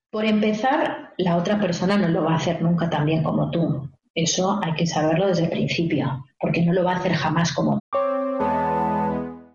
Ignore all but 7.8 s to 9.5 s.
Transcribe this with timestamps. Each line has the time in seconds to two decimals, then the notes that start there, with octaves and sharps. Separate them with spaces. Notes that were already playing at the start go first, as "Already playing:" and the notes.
7.93 C4 C#5 D6
8.39 E2 G#3 B3 A5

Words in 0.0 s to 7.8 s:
Por empezar, la otra persona no lo va a hacer nunca tan bien como tú. Eso hay que saberlo desde el principio, porque no lo va a hacer jamás como